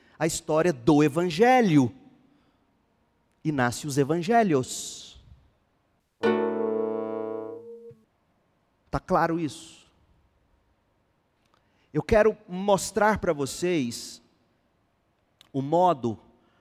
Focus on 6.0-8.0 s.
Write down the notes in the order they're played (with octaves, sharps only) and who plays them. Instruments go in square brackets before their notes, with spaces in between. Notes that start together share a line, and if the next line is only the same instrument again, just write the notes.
[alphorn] A2 [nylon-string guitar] A3 [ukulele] D4 F#4 [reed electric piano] A#4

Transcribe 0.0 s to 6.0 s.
a história do Evangelho e nasce os evangelhos.